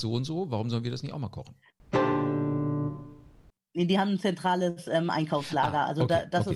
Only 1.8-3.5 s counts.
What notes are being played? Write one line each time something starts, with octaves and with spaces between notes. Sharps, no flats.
B1 A#2 D3 G4 C5 A5